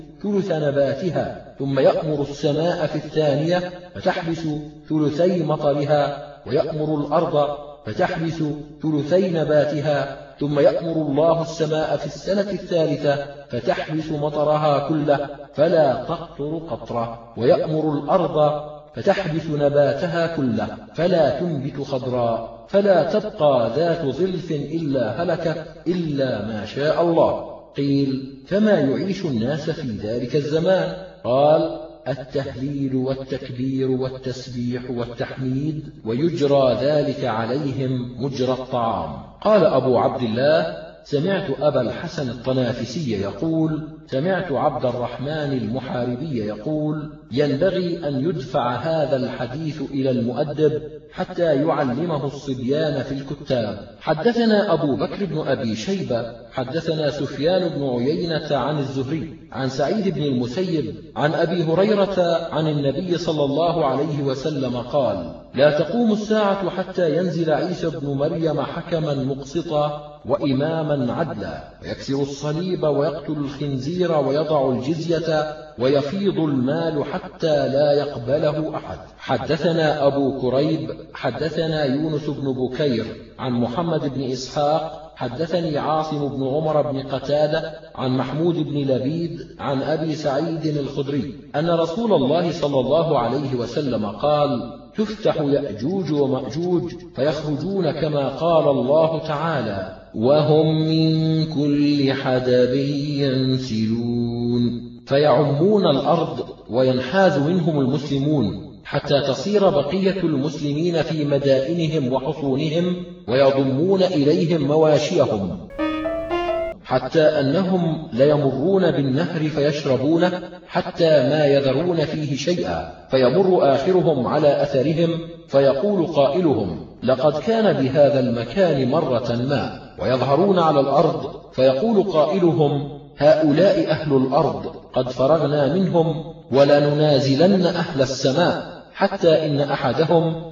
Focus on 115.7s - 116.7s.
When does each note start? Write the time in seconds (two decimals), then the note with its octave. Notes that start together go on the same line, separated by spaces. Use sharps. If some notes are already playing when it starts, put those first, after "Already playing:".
Already playing: C#5
115.79 D#4 D5
116.05 E5
116.30 F4 F5
116.48 E5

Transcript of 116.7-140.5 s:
حتى أنهم ليمرون بالنهر فيشربونه حتى ما يذرون فيه شيئا. فيمر آخرهم على أثرهم فيقول قائلهم لقد كان بهذا المكان مرة ما. ويظهرون على الأرض فيقول قائلهم هؤلاء أهل الأرض قد فرغنا منهم ولننازلن أهل السماء حتى إن أحدهم